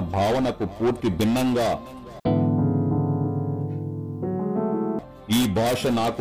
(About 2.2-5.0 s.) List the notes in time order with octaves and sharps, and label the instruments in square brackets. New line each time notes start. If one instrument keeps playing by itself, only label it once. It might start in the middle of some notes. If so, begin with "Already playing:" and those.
[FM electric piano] G#2 E3 B3 E4 [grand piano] D3
[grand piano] C#3
D3
D3
F#3
G#3
A3
E4